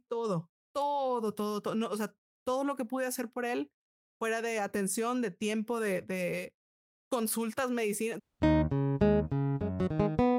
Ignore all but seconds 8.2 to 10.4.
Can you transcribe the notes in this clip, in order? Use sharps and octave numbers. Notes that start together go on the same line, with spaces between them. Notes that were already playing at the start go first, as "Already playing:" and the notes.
D#2 D#4
C#3
D#2 G#3
C#3
F#2 G#3
F#3
D#3
G#3
B3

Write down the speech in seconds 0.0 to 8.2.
todo, todo, todo, todo, no, o sea, todo lo que pude hacer por él, fuera de atención, de tiempo, de, de consultas, medicina,